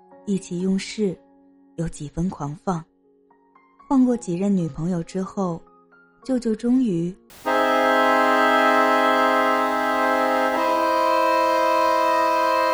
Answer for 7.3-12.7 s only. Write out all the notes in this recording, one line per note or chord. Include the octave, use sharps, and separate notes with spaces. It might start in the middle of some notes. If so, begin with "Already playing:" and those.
C4 D#4 G#4 C5 E5
E4 C5 D#5